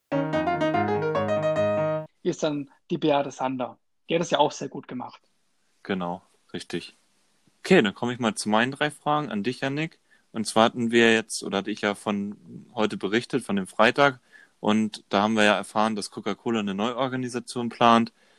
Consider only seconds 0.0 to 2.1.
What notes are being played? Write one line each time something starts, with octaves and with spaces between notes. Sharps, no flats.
D#3 C#4
F2 D#4
F4
D#3
D#4
G#2 F4
G#4
D#3
A#4
G#2 C#5
D#5
D#3
D#5
G#2 D#5
D#3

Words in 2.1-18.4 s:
ist dann die Beate Sander. Die hat das ja auch sehr gut gemacht. Genau, richtig. Okay, dann komme ich mal zu meinen drei Fragen an dich, Janik. Und zwar hatten wir jetzt, oder hatte ich ja von heute berichtet, von dem Freitag. Und da haben wir ja erfahren, dass Coca-Cola eine Neuorganisation plant.